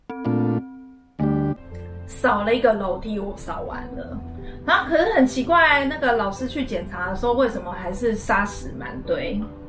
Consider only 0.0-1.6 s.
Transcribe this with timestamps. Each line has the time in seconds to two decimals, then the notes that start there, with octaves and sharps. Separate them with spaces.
0.10 C4
0.25 A#2 A3 C4 D4 F4
1.19 D2 D3 G3 A3 D4 G4